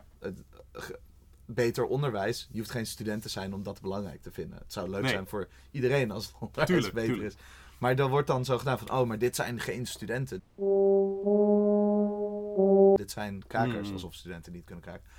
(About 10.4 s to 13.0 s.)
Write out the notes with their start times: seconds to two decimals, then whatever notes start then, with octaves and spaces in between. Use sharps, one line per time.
10.59 G3
11.25 G#3
12.57 G3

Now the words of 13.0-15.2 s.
Dit zijn kakers, Mm. alsof studenten niet kunnen kraken.